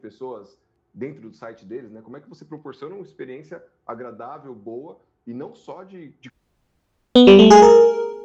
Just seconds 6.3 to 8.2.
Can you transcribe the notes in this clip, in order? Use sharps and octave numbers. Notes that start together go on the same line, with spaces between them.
B3
G3
A3
G#4
A#4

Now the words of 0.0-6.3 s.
pessoas dentro do site deles, né? Como é que você proporciona uma experiência agradável, boa e não só de, de